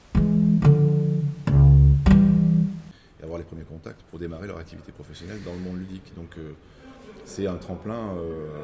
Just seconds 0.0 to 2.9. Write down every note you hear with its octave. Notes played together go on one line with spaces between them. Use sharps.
E3 G#3
D3 F3
C#2
E3 G3